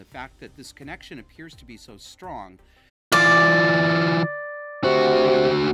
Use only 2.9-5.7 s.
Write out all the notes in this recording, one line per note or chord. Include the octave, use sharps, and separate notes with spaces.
E3 F4 D5
D2 C3 F#4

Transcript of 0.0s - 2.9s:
the fact that this connection appears to be so strong